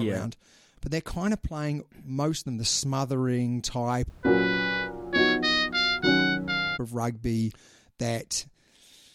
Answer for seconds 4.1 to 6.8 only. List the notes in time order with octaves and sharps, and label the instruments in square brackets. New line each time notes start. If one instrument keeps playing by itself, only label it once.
[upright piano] A#2 F#3 A#3 C#4 F#4 [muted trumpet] B4
[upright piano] F3 B3 D#4 F#4 [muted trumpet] C#5
[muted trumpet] D#5
F5
[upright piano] D#3 F#3 C#4 [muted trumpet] F#5
[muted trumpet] F5